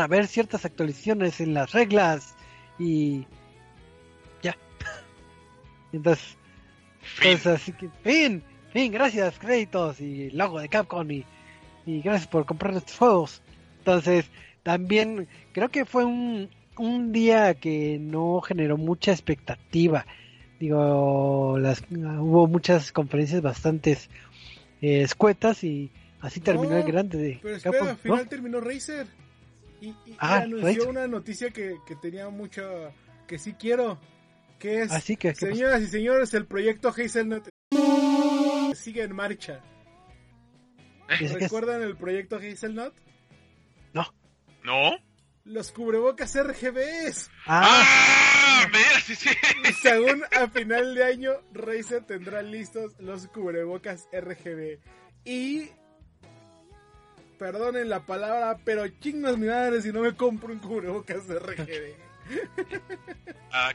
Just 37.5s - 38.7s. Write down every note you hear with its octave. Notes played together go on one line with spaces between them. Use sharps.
C#4 D4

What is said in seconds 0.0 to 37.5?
haber ciertas actualizaciones en las reglas y ya. Entonces, Fin. pues así que, fin, fin, gracias, créditos y logo de Capcom y, y gracias por comprar estos juegos. Entonces, también creo que fue un, un día que no generó mucha expectativa. Digo, las, hubo muchas conferencias bastante eh, escuetas y así terminó No, el grande de Pero espera, Capcom, al final ¿no? terminó Razer. Y, y- y Ah, anunció Razer. una noticia que, que tenía mucho. que sí quiero. Que es. Así que, ¿qué pasó? Señoras y señores, el proyecto Hazelnut